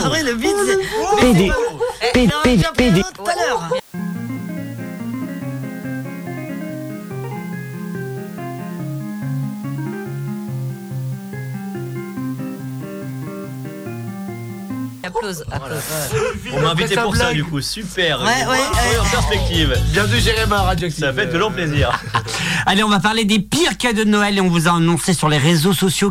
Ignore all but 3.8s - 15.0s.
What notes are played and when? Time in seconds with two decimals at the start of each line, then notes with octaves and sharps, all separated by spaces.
3.94 F3 G#3
4.15 A#2 A#3
4.29 C4
4.36 F3 G#3
4.49 D#4
4.57 A#2 C#4
4.78 F3 G#3 C4
4.99 A#2 A#3
5.13 C4
5.21 F3 G#3 D#4
5.28 C#4
5.41 C3 C#4
5.63 F3 G#3 C4
5.84 C3 C4
6.05 F3 G#3 C#4
6.26 C3 F4
6.37 D#4
6.48 F3 G#3 C#4
6.61 D#4
6.69 C3
6.90 F3 G#3
7.11 C3 G4
7.24 A#4
7.31 F3 G#3 G#4
7.52 C3 G#4
7.73 F3 G#3
7.95 C3 G4
8.16 F3 G#3
8.38 C3 F4
8.59 F3 G#3
8.79 C#3 D#4
9.00 G#3
9.22 C#3 C4
9.43 G#3
9.64 C#3 C#4
9.78 D#4
9.86 G#3 F4
9.93 G4
10.06 C#3 F4
10.28 G#3
10.48 C3
10.70 G3
10.91 C3
11.12 G3
11.33 C3 G#4
11.54 G3
11.75 C3 F4
11.96 G3 F4
12.17 C3 C4
12.38 D#3 G3 C4
12.59 C3
12.81 D#3 G3
13.02 C3
13.22 D#3 G3
13.44 C3
13.65 D#3 G3
13.86 A#2 F4
14.08 G3
14.28 A#2 F4
14.50 G3
14.70 A#2 C4